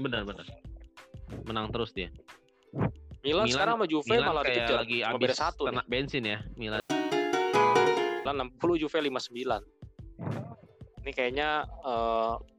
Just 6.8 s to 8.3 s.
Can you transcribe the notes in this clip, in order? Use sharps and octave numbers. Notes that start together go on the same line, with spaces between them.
D#4 F#4
F4 G#4
F#4 A#4
A#2 G#3 G#4 B4
F#4 A#4
A#4
F4 G#4